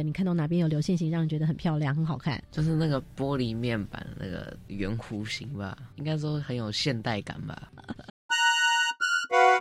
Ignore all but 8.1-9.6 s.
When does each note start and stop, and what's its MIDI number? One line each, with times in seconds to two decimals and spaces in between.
8.31 8.90 82
8.31 8.90 90
9.01 9.23 89
9.01 9.23 90
9.32 9.59 66
9.32 9.59 71
9.32 9.59 77
9.32 9.59 78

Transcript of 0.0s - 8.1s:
你看到哪边有流线型，让你觉得很漂亮、很好看？就是那个玻璃面板那个圆弧形吧，应该说很有现代感吧。